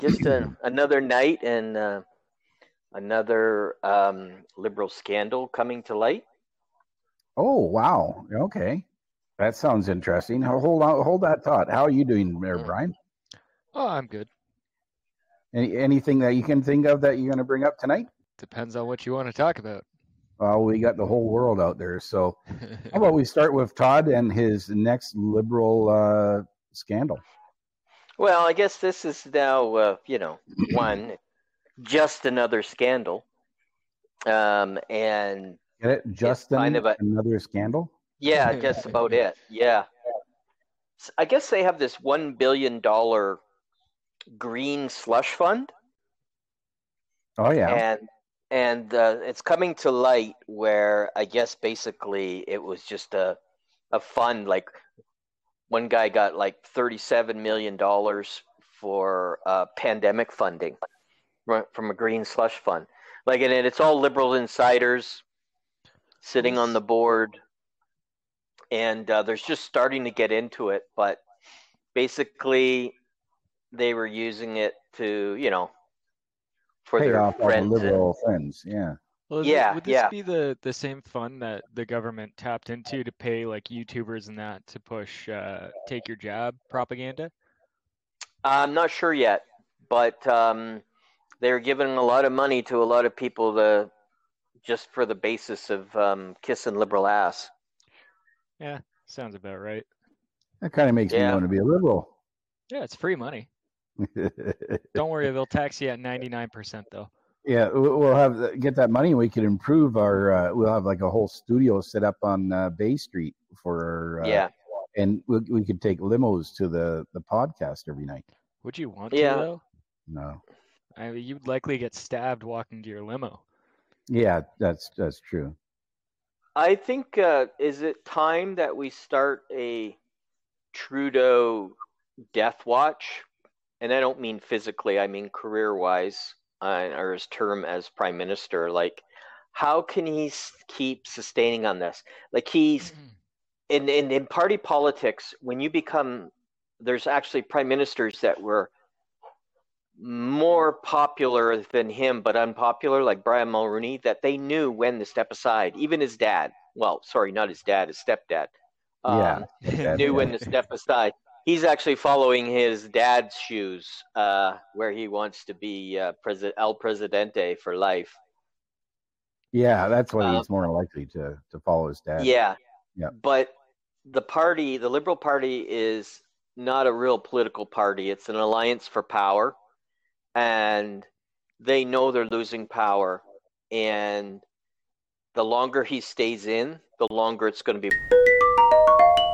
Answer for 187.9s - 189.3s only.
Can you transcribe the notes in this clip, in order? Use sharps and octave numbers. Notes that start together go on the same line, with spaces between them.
A#6
B4
B6
D6
A#5
D#5
C#6
F5
F#7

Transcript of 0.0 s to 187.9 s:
Just a, another night and uh, another um, liberal scandal coming to light. Oh, wow. Okay, that sounds interesting. Hold on, hold that thought. How are you doing, there, mm. Brian? Oh, I'm good. Any anything that you can think of that you're going to bring up tonight? Depends on what you want to talk about. Well, we got the whole world out there. So, how about we start with Todd and his next liberal uh, scandal? Well, I guess this is now, uh, you know, one, just another scandal. Um, and Get it? Just kind of a, another scandal? Yeah, just about it. Yeah. I guess they have this $1 billion green slush fund. Oh, yeah. And and uh, it's coming to light where I guess basically it was just a a fund like one guy got like thirty seven million dollars for uh, pandemic funding from a green slush fund. Like and it's all liberal insiders sitting on the board, and uh, there's just starting to get into it, but basically they were using it to you know for Pay their friends liberal and, friends. Yeah. Well, yeah, would this yeah. be the, the same fund that the government tapped into to pay like YouTubers and that to push uh, "take your job" propaganda? I'm not sure yet, but um, they're giving a lot of money to a lot of people to just for the basis of um, kissing liberal ass. Yeah, sounds about right. That kind of makes yeah. me want to be a liberal. Yeah, it's free money. Don't worry, they'll tax you at ninety nine percent though. Yeah, we'll have get that money. We could improve our. Uh, we'll have like a whole studio set up on uh, Bay Street for. Uh, yeah. And we, we could take limos to the the podcast every night. Would you want yeah. to though? No. I mean, you'd likely get stabbed walking to your limo. Yeah, that's that's true. I think uh, is it time that we start a Trudeau death watch and I don't mean physically, I mean career wise, uh, or his term as prime minister. Like, how can he keep sustaining on this? Like, he's mm-hmm. in, in, in party politics, when you become, there's actually prime ministers that were more popular than him, but unpopular, like Brian Mulroney, that they knew when to step aside. Even his dad, well, sorry, not his dad, his stepdad, um, yeah, knew when to step aside he's actually following his dad's shoes, uh, where he wants to be uh, President El Presidente for life. Yeah, that's what um, he's more likely to to follow his dad. Yeah, yeah. But the party, the Liberal Party, is not a real political party. It's an alliance for power, and they know they're losing power. And the longer he stays in, the longer it's going to be